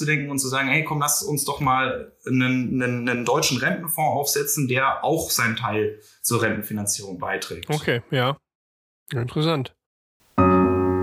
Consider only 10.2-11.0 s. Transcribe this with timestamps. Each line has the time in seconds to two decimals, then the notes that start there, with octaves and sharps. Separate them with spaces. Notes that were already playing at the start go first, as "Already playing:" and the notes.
10.38 F#2 D#6
10.63 F#2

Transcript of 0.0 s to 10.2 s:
denken und zu sagen, hey, komm, lass uns doch mal einen, einen, einen deutschen Rentenfonds aufsetzen, der auch seinen Teil zur Rentenfinanzierung beiträgt. Okay, ja. Interessant.